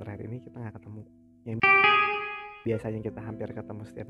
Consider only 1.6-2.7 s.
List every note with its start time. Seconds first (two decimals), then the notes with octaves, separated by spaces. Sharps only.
1.63 G4
1.84 G#4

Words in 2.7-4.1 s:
biasanya kita hampir ketemu setiap